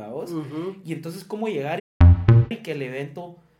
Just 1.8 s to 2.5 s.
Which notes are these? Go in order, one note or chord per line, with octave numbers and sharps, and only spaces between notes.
F2
A#2